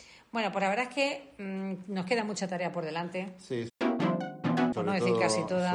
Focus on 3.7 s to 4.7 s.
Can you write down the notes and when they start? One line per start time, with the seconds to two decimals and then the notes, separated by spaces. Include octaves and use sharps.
3.81 A#3 B3 C#4 E4 F#4 G4
3.99 D#3 F3 G3 D4 E4 C5
4.20 F#5
4.44 B2 E3 F3 B3 C4 D4
4.57 B3 D4 F#4 E5 F#5 G#5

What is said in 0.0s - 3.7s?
Bueno, pues la verdad es que mm, nos queda mucha tarea por delante, Sí, por